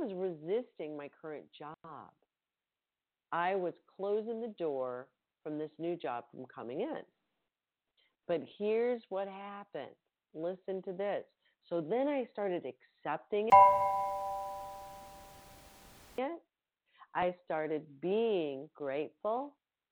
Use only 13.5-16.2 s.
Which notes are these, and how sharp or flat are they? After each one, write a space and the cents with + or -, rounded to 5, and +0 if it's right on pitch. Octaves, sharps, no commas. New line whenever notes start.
D5 +0 G5 +0 B5 +0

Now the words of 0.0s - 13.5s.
was resisting my current job, I was closing the door from this new job from coming in. But here's what happened. Listen to this. So then I started accepting